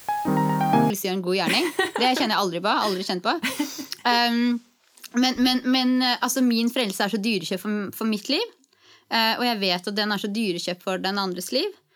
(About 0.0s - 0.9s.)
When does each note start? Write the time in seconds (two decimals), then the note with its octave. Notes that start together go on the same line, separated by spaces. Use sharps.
0.09 G#5
0.25 D#3 G3 C4 D#4
0.37 A#5
0.49 A#5
0.61 G5
0.73 C3 D#3 A#3 G#5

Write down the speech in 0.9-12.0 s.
jeg lyst til å gjøre en god gjerning. Det kjenner jeg aldri på. Aldri kjent på. Um, men men, men eh, altså, min frelse er så dyrekjøpt for, for mitt liv. Eh, og jeg vet at den er så dyrekjøpt for den andres liv.